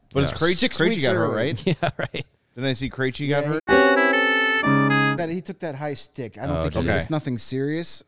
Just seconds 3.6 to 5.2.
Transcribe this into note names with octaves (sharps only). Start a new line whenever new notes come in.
C4 C#4 F#4 G4 B4 C#5 G#5
E4
A4
C#3 G#3 D#4 D5
G#4